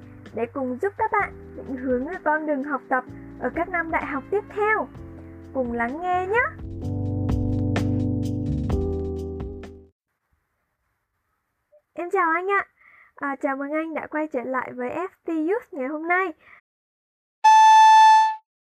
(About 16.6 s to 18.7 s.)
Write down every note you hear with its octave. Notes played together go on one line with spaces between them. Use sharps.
A5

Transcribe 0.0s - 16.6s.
để cùng giúp các bạn định hướng về con đường học tập ở các năm đại học tiếp theo. Cùng lắng nghe nhé! Chào anh ạ. À, chào mừng anh đã quay trở lại với FT Youth ngày hôm nay.